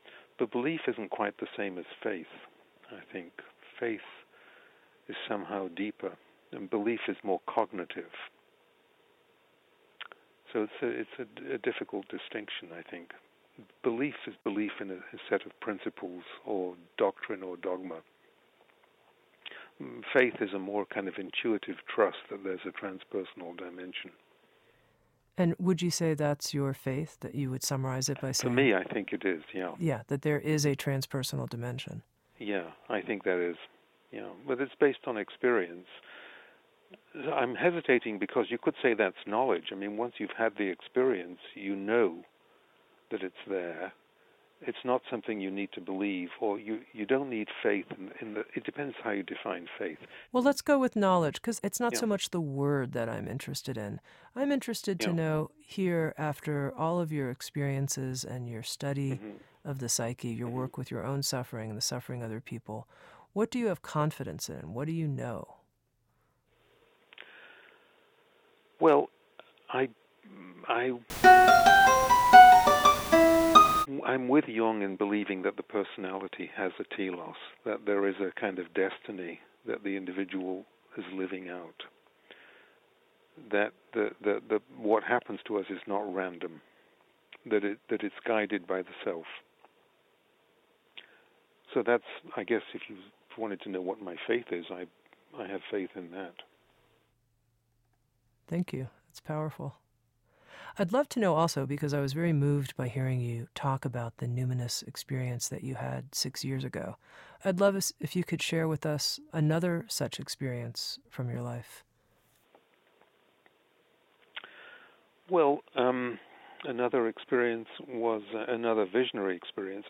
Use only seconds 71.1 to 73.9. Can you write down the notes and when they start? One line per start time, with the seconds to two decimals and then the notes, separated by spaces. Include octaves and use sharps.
71.24 F#4
71.48 F5
71.66 G5
71.87 C5
72.10 B5
72.33 F#5
72.52 A#5
72.67 D5
72.85 D6
73.12 E4
73.55 D#6